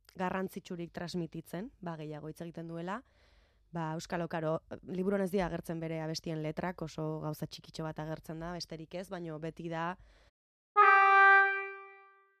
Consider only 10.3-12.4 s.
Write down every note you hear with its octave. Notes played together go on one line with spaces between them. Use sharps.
G#4
G4